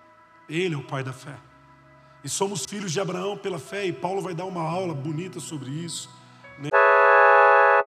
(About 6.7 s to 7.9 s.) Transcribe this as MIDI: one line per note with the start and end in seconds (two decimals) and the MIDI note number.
6.73 7.80 68
6.73 7.80 71
6.73 7.80 73
6.73 7.80 76
6.73 7.80 80
6.73 7.80 81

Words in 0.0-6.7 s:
Ele é o pai da fé. E somos filhos de Abraão pela fé, e Paulo vai dar uma aula bonita sobre isso. Né?